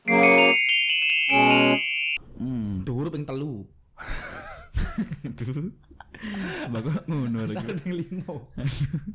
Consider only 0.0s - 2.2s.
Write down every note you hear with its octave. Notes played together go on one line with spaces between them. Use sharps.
C#3 F#3 A#3 C7 D7
C#7 D#7
D#7 F7
F7 G7
E7 F#7
E7
D#7 F7
B2 G#3 C#4 D7 E7
D#7 F7